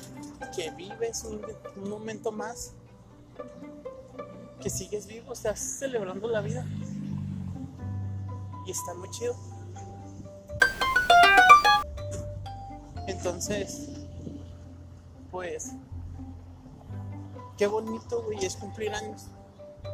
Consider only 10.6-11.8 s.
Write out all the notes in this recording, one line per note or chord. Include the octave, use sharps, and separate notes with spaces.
G6
C6
F#6
F5
G4
F#5
D6
G#5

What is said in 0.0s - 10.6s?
que vives un, un momento más, que sigues vivo, estás celebrando la vida y está muy chido.